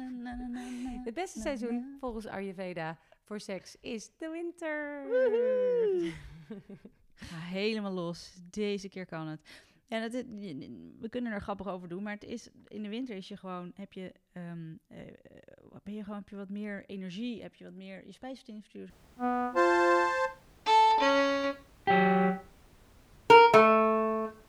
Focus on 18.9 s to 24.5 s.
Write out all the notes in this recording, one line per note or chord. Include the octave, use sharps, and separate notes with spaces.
B3
F4 C5 A5
A4
C#4
F#3 G4
A#4
A3